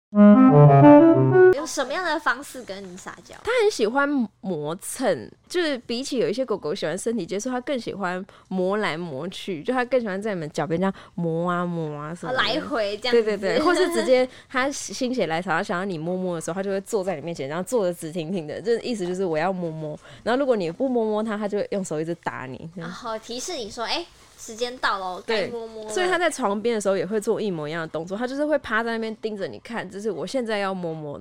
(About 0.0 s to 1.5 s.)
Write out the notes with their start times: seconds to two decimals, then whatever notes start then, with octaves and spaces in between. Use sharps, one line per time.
0.15 G#3
0.35 C4
0.50 D3
0.66 C#3
0.82 D4
1.00 E4
1.14 C3
1.32 F#4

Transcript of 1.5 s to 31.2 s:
用什么样的方式跟你撒娇？他很喜欢磨蹭，就是比起有一些狗狗喜欢身体接触，它更喜欢磨来磨去，就它更喜欢在你们脚边这样磨啊磨啊什么的。来回这样子，对对对，或是直接他心血来潮，他想要你摸摸的时候，他就会坐在你面前，然后坐的直挺挺的，就是意思就是我要摸摸。然后如果你不摸摸他，他就会用手一直打你。然后提示你说，哎、时间到了，该对摸摸。所以他在床边的时候也会做一模一样的动作，他就是会趴在那边盯着你看，就是我现在要摸摸。